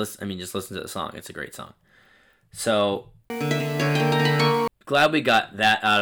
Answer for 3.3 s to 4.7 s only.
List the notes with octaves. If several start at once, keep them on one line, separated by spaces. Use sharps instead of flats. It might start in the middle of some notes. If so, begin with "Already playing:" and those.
Already playing: A#3 F#5
D3
E5
D3
D3 C#5
A#3 G5
A#5
D3
B5
A#3 C#6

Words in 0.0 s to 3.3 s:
listen I mean just listen to the song. It's a great song. So